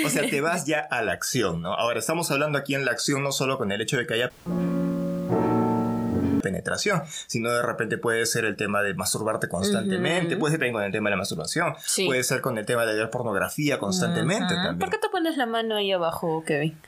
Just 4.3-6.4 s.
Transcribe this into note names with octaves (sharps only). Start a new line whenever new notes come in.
F3 A#3 C#4
A#2 F#3 A#3 D#4 A4
F#2 C#3 A3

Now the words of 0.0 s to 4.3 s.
O sea, te vas ya a la acción, ¿no? Ahora, estamos hablando aquí en la acción no solo con el hecho de que haya